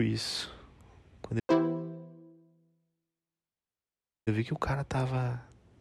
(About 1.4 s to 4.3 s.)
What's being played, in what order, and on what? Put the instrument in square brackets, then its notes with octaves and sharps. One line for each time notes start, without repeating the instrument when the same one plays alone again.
[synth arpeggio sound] E3 B3 E4 G4 C5